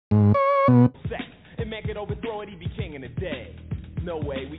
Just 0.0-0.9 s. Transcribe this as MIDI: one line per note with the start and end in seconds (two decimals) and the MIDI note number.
0.11 0.32 44
0.34 0.68 73
0.68 0.86 47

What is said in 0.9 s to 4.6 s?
of sex. And man could overthrow it, he be king in a day. No way, we